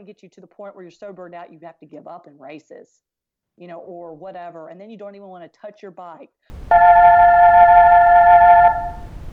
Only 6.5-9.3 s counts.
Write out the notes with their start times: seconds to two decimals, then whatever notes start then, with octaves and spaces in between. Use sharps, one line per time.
6.71 F5 A5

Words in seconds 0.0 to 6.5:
to get you to the point where you're so burned out you have to give up in races, you know, or whatever. And then you don't even want to touch your bike